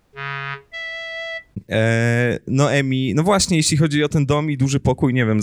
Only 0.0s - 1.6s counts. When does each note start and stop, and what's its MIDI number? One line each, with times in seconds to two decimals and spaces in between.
0.15 0.53 49
0.72 1.37 76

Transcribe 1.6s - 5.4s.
E, no Emi, no właśnie, jeśli chodzi o ten dom i duży pokój, nie wiem,